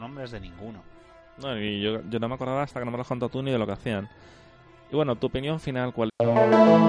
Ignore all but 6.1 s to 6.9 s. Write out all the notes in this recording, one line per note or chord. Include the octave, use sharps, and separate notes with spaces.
A#2
A3
E4
E3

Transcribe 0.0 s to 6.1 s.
nombres de ninguno. No, y yo, yo no me acordaba hasta que no me lo contado tú ni de lo que hacían. Y bueno, ¿tu opinión final cuál